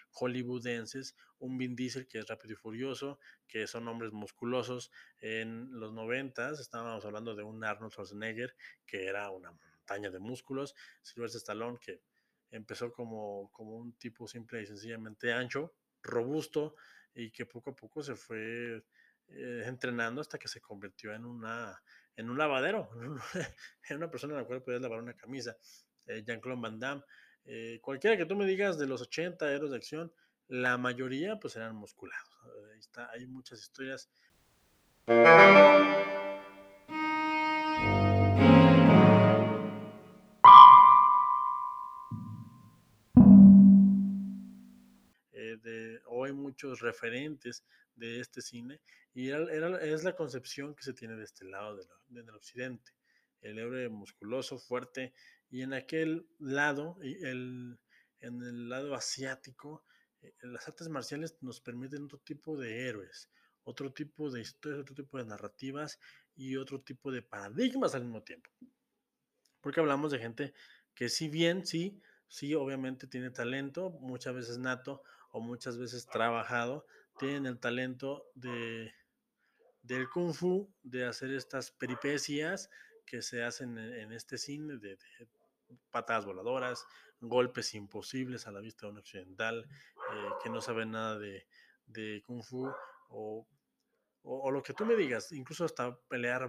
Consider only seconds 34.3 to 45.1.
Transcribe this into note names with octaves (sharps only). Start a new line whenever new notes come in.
A#2
E3
G3
D4
D#4
G1 G2
E3 G#3 A#3 C4 C#4
A2 D#3 F#3 G#3
B5 C6 D6
G3 B3